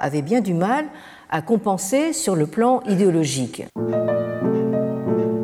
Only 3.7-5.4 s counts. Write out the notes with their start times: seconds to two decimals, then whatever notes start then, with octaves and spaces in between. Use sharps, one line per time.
3.76 A#2 A3
3.93 D#5
4.08 D5
4.41 C3 F#3 A3
4.73 D#5
5.06 A#2 F#3 A3